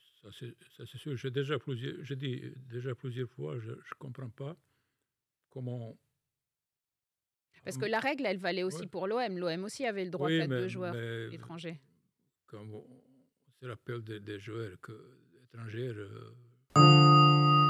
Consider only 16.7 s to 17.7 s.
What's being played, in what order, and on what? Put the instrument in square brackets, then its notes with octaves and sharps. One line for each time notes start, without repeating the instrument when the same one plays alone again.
[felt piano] D3 F3 [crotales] D#6